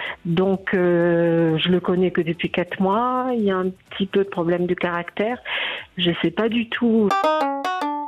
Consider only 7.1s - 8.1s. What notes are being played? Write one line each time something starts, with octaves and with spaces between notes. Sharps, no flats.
G4
D#4
C#4
F#4
D4